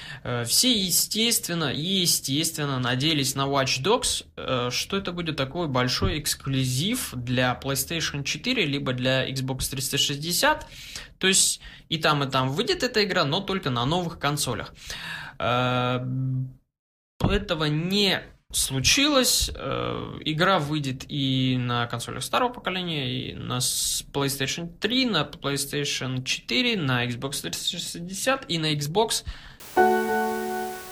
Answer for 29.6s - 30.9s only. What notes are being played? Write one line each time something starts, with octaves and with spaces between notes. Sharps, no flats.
A3 F#4
A3